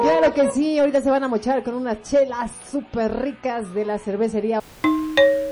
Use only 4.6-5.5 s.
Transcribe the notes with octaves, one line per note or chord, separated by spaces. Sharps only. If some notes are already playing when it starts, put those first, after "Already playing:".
D#4
C#5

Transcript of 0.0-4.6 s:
claro que sí. Ahorita se van a mochar con unas chelas súper ricas de la cervecería